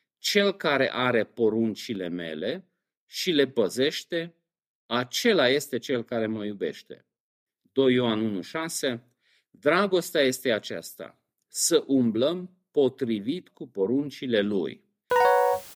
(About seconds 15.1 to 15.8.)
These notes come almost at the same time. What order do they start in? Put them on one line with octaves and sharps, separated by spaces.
B4 A#5 F#5 C#5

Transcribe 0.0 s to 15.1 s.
cel care are poruncile mele și le păzește, acela este cel care mă iubește. 2 Ioan 1,6 Dragostea este aceasta, să umblăm potrivit cu poruncile Lui.